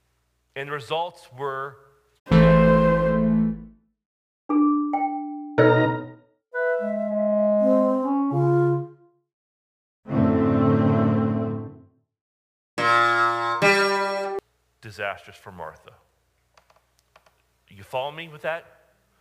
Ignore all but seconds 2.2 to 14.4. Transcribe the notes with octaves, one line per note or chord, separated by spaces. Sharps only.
G#1 E3 A3 C5
D4 G#4
G5
B2 D#4 A4 C#5 A#5 F6
B4 E5
G#3
G#3
C4
C#4
C#3 F4
F#2 A2 D3 A3 C4
A#2
G3